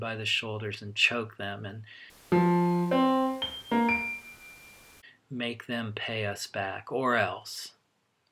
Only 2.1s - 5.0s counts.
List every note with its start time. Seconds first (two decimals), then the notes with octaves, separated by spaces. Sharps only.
2.32 F3
2.91 C4
3.42 G7
3.71 A#3
3.89 D7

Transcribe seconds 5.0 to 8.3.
make them pay us back, or else.